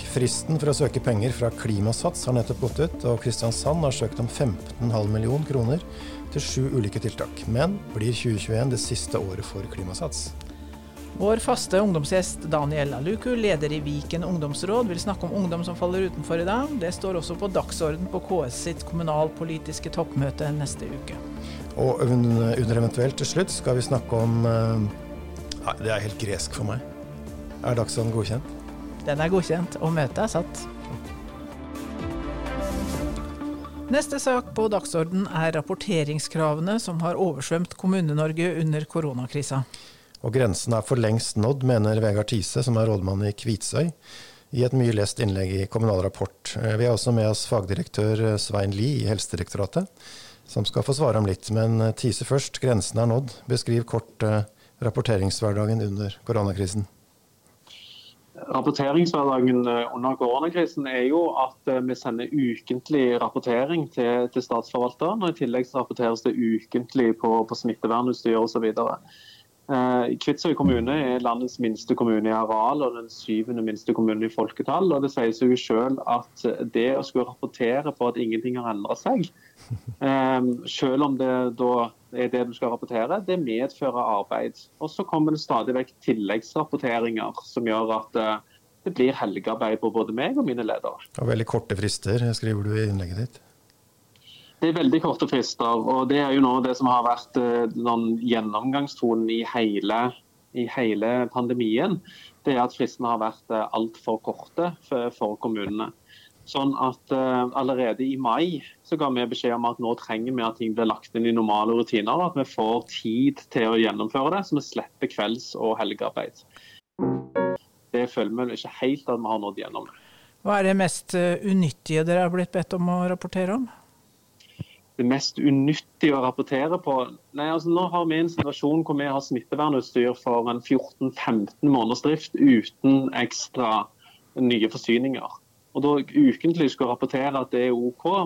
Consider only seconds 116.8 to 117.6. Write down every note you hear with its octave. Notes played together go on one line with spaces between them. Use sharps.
C2 C3 F#3
C3 F#3 A#4 C#5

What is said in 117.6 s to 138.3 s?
Det føler vi ikke helt at vi har nådd gjennom. Hva er det mest unyttige dere har blitt bedt om å rapportere om? det mest unyttige å rapportere på? Nei, altså Nå har vi en situasjon hvor vi har smittevernutstyr for en 14-15 måneders drift uten ekstra nye forsyninger. Og da ukentlig skulle rapportere at det er OK,